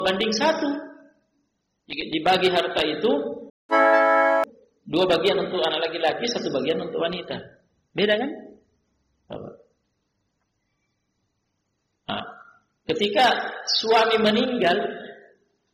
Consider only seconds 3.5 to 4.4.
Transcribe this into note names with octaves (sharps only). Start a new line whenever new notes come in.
C#4 E4 A4 B5
A5